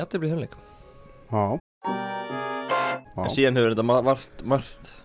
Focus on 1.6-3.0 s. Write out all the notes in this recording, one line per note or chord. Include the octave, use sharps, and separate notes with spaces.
B2 G3 A#4 D5 G5 A#5
C3 G#4
C#2 G#4 C5 F5 A5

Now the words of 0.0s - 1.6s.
jafnvel í þeim leik. Já,